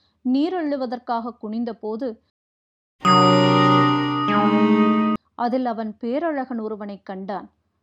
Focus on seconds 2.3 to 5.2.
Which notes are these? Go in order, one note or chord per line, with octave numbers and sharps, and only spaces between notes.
C3 F#3 D4 A#4 D#6
G#3 A3 D#4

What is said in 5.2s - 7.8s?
அதில் அவன் பேரழகன் ஒருவனைக் கண்டான்.